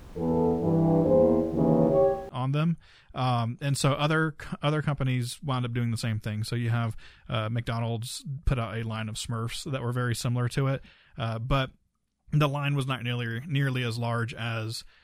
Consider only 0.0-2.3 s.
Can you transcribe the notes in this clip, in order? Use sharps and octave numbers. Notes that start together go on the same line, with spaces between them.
E2 B3 A4
G2 E3
E2 A#3 C5
D#2 C#3 E3
G4 C#5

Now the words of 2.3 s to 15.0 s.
on them. Um and so other other companies wound up doing the same thing. So you have uh McDonald's put out a line of Smurfs that were very similar to it. Uh but the line was not nearly nearly as large as